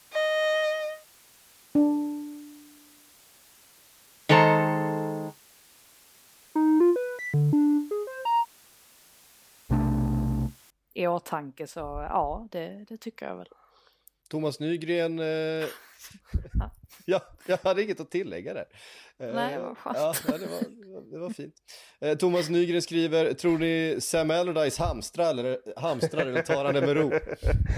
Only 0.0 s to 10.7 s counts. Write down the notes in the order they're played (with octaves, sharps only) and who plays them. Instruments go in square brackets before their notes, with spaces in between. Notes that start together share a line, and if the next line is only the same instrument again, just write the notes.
[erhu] D#5
[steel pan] D4
[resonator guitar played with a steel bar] D#3 G#3 A4 C5 A#5
[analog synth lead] D#4
F4
B4
B6
D3
D4
G#4
C5
A#5
[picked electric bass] B1 C3 A3 D4